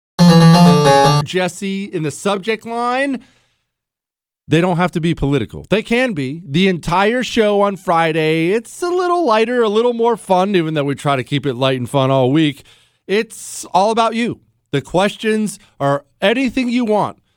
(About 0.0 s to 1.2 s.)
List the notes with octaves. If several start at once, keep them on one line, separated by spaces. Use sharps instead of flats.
F3
E3
E3
F3
D3
C#3
D3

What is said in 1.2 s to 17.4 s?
Jesse in the subject line. They don't have to be political. They can be. The entire show on Friday, it's a little lighter, a little more fun, even though we try to keep it light and fun all week. It's all about you. The questions are anything you want